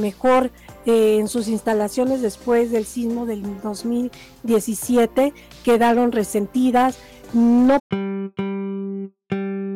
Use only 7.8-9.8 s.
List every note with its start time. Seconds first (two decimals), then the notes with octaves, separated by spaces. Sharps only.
7.92 G3
8.39 G3
9.32 G3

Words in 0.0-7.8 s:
mejor eh, en sus instalaciones después del sismo del 2017 quedaron resentidas, no